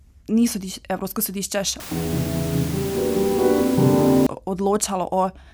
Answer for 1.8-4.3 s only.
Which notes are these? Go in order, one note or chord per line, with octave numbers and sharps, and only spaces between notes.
E2
C#3 E3 G#3
E2
C#3 E3 G#3
G3
A#3 D4 F#4 B4
G3
A#3 D4 F#4 B4
F2
D3 G3 A#3 D4
F2